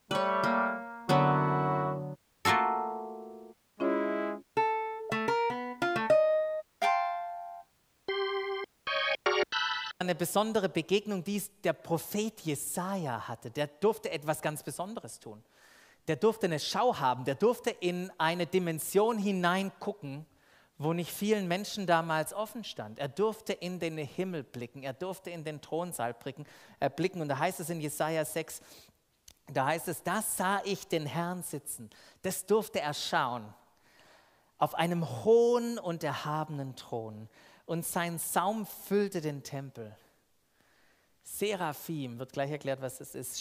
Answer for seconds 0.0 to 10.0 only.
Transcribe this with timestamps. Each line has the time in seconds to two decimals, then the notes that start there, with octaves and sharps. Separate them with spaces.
0.11 G3 A3 B4 C#5
0.44 A#3
1.09 F#2 D3 F#3 B3 E4 F#4
2.45 A3 A#3 F4 F#4 A4
3.80 G#3 C#4 E4 F4 C#5
4.57 A4
5.12 A3
5.28 A#4
5.50 B3
5.82 F4
5.96 A3
6.10 D#5
6.82 F5 G5 A5 C6
8.08 G4 C6
8.87 C#5 D#5 G5 G#5 C#6
9.26 F#4 G#4 D5 A#5 C#6 F6
9.52 A5 B5 E6 F#6 G6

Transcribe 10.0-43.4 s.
eine besondere Begegnung, die der Prophet Jesaja hatte. Der durfte etwas ganz Besonderes tun. Der durfte eine Schau haben, der durfte in eine Dimension hineingucken, wo nicht vielen Menschen damals offen stand. Er durfte in den Himmel blicken, er durfte in den Thronsaal blicken. Äh, blicken. Und da heißt es in Jesaja 6, da heißt es, da sah ich den Herrn sitzen. Das durfte er schauen. Auf einem hohen und erhabenen Thron. Und sein Saum füllte den Tempel. Seraphim, wird gleich erklärt, was es ist,